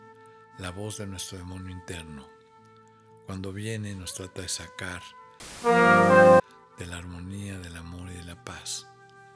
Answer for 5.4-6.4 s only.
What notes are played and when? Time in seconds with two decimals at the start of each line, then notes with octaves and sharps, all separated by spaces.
5.64 G2 F3 A#3 A#4
6.08 C4 C5